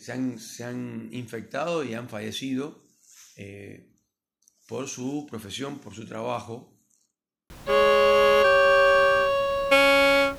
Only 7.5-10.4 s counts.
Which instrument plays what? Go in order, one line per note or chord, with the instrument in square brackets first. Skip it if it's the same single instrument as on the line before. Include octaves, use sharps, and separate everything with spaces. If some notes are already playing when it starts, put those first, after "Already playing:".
[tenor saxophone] G#3 [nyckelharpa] C#5
[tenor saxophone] G4
C#4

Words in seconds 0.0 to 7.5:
se, han, infectado y han fallecido eh, por su profesión, por su trabajo,